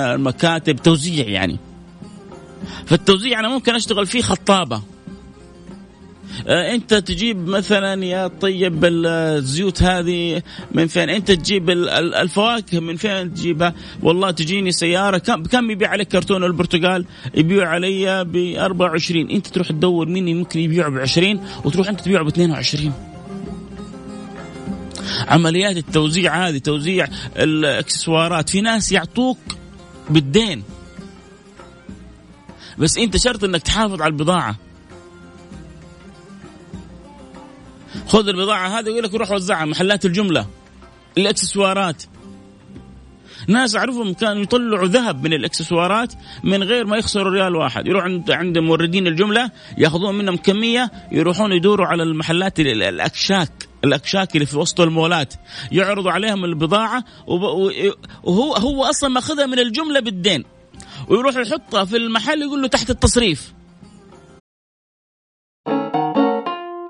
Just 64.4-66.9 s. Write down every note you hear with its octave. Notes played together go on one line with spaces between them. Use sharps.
D#3 A3 C4 C#4
D#3 F#5
A3 C#4 A#4 F#5
F4